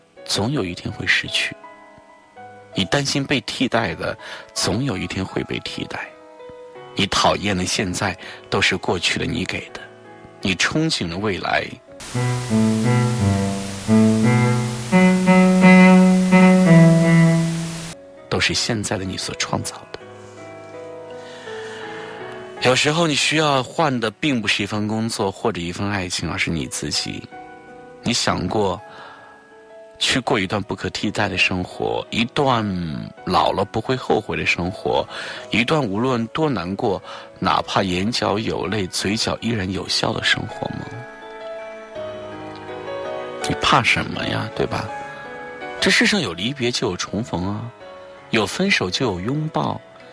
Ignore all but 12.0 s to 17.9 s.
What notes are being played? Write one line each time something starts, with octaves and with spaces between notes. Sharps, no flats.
B2
A2
B2
G2
A2
B2
F#3
F#3
F#3
F#3
E3
E3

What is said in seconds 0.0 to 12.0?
总有一天会失去；你担心被替代的，总有一天会被替代。你讨厌的现在，都是过去的你给的；你憧憬的未来，